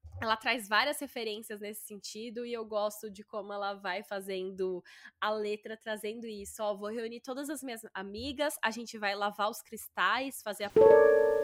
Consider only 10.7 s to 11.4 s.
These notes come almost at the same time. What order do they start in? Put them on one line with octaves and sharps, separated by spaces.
A4 C#5 A#4 D5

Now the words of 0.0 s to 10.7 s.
ela traz várias referências nesse sentido e eu gosto de como ela vai fazendo a letra trazendo isso. Ó, vou reunir todas as minhas amigas, a gente vai lavar os cristais, fazer a